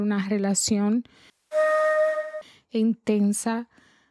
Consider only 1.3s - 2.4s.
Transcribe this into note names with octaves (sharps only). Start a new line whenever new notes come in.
D#5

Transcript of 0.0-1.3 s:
una relación